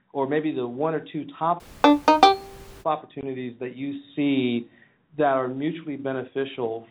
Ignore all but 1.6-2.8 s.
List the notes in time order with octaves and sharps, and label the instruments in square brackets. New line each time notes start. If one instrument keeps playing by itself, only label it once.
[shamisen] D4
D#4
G4